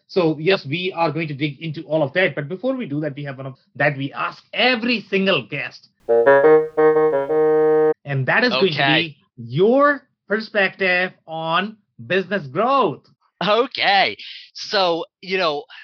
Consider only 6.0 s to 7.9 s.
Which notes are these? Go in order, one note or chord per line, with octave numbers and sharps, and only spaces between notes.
A#2
C#3
D#3
D#3
D#3
C#3
D#3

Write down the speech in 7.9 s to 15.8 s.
and that is okay. going to be your perspective on business growth. Okay. So, you know,